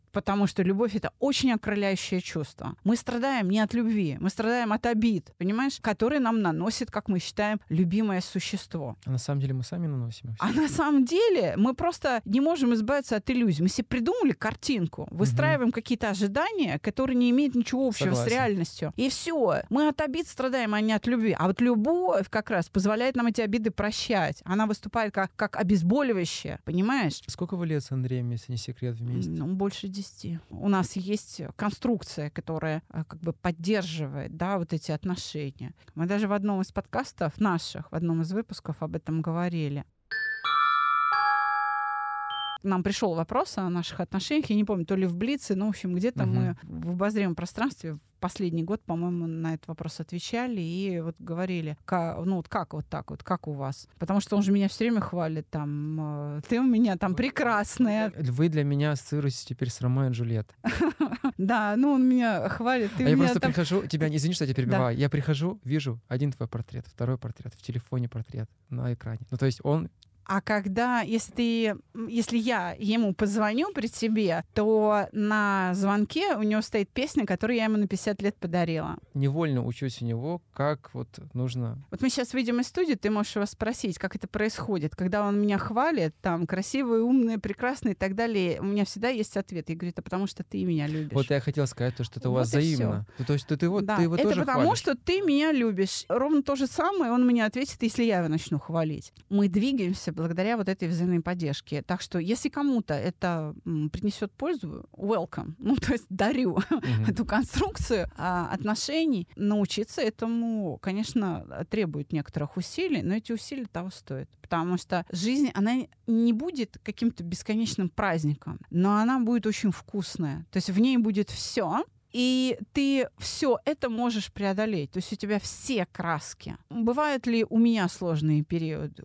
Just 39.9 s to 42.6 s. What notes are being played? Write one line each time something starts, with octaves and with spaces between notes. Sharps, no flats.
G6 A6
D6 E6 F6 D7
G#5 C#6 G#6
G7